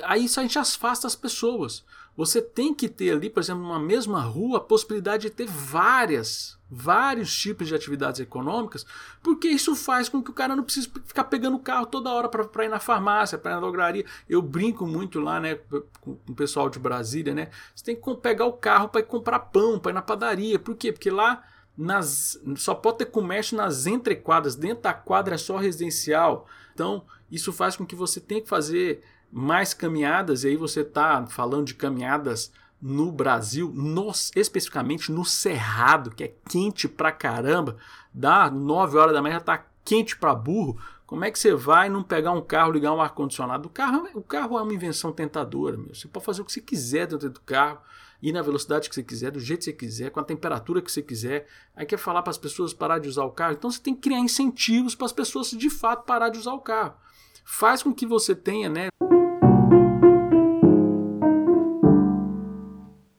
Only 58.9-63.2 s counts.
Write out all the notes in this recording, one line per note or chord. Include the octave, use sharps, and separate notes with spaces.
F#4
F4
C2 A#2 G3 F#4
F4
F4
E4
G#2 F3 G#3
D#4
F4
E4
D2 D3 G3